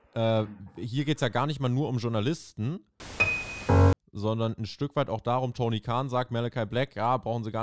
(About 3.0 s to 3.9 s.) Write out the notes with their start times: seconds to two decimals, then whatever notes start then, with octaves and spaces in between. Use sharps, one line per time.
3.20 D#7
3.69 F#1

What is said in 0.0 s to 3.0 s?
Äh, hier geht es ja gar nicht mal nur um Journalisten,